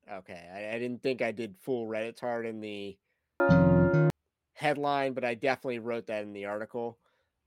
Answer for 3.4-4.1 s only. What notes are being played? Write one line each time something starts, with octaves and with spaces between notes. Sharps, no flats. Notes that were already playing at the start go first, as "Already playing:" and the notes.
Already playing: C#4 D#4 F4
F1 F2 D#3
D#3